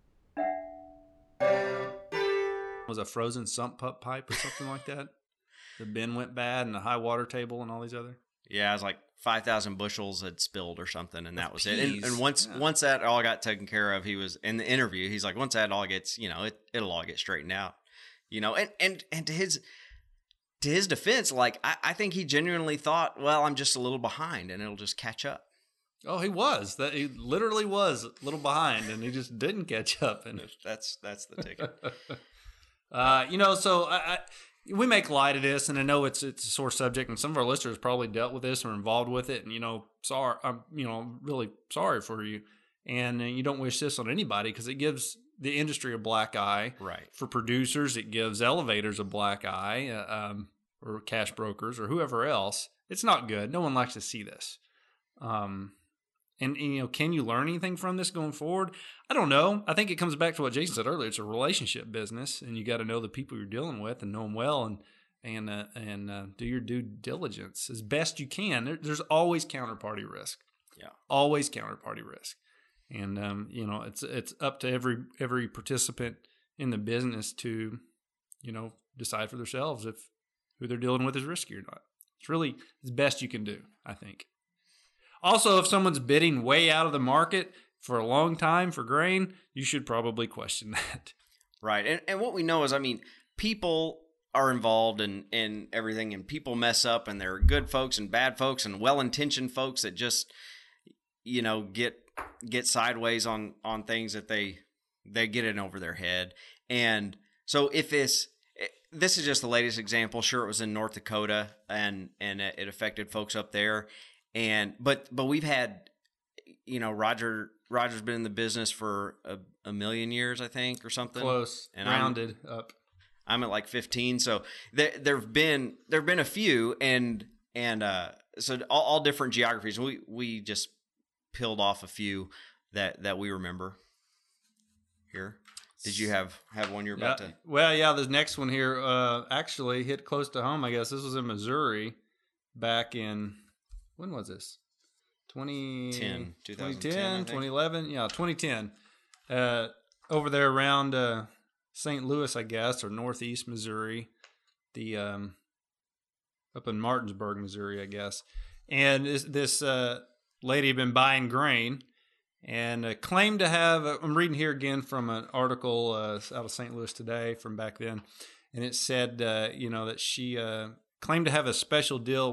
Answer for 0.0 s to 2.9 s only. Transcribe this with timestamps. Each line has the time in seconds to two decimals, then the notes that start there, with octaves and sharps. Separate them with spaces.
0.37 D4 E5 F#5
1.40 B2 G3 C#5 D5 G5
2.12 G4 A4 B4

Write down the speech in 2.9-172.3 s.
was a frozen sump pump pipe or something like that? the bin went bad and the high water table and all these other. Yeah, it was like five thousand bushels had spilled or something, and that was peas. it. And, and once yeah. once that all got taken care of, he was in the interview. He's like, once that all gets, you know, it it'll all get straightened out, you know. And and and to his to his defense, like I, I think he genuinely thought, well, I'm just a little behind, and it'll just catch up. Oh, he was. That he literally was a little behind, and he just didn't catch up. And that's that's the ticket. uh, you know, so I, I we make light of this, and I know it's it's a sore subject, and some of our listeners probably dealt with this or involved with it. And you know, sorry, I'm you know really sorry for you, and uh, you don't wish this on anybody because it gives the industry a black eye. Right. For producers, it gives elevators a black eye, uh, um, or cash brokers, or whoever else. It's not good. No one likes to see this. Um, and, and, you know, can you learn anything from this going forward? I don't know. I think it comes back to what Jason said earlier. It's a relationship business, and you got to know the people you're dealing with and know them well, and and uh, and uh, do your due diligence as best you can. There, there's always counterparty risk. Yeah, always counterparty risk, and um, you know, it's it's up to every every participant in the business to, you know, decide for themselves if who they're dealing with is risky or not. It's really as best you can do, I think. Also, if someone's bidding way out of the market for a long time for grain, you should probably question that. Right. And and what we know is I mean, people are involved in in everything and people mess up and there are good folks and bad folks and well-intentioned folks that just you know get get sideways on on things that they they get in over their head. And so if this this is just the latest example. Sure, it was in North Dakota, and and it affected folks up there and but but we've had you know, Roger Roger's been in the business for a, a million years, I think, or something. Close, And I'm- rounded up. I'm at like 15. So there there've been there've been a few, and and uh, so all, all different geographies. We we just peeled off a few that that we remember. Here, did you have have one you're Yeah. about to? Well, yeah, the next one here uh, actually hit close to home. I guess this was in Missouri back in when was this? 20, 10, 2010, 2010, 2011. Yeah, 2010. Uh, over there around uh, St. Louis, I guess, or northeast Missouri, the um, up in Martinsburg, Missouri, I guess. And this, this uh, lady had been buying grain and uh, claimed to have. I'm reading here again from an article uh, out of St. Louis today from back then, and it said, uh, you know, that she uh, claimed to have a special deal